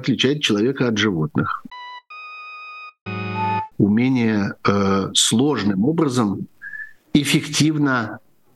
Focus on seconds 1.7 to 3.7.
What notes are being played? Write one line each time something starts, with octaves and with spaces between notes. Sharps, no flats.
B5
D#6
G#2 F#3 D#6
A5